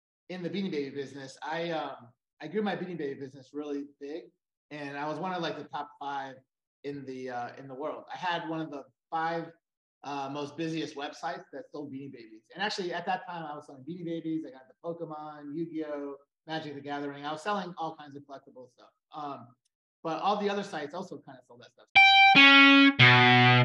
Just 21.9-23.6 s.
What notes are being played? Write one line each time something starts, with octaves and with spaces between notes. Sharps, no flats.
G5
C#4
B2